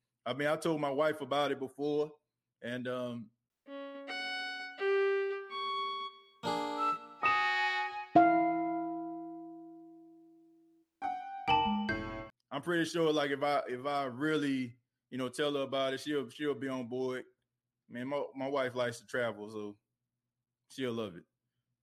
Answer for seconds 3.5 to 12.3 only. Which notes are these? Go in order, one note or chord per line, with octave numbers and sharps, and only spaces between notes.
C#4
F#5
G4
C#6
A#3 D4 G#4
E6
F#4 G#5 D#6 E7
E4 F5
F#5 G5
F1 D#4 A#4 G5 A5 D6 F#7
G#3
E1 A2 G6 C7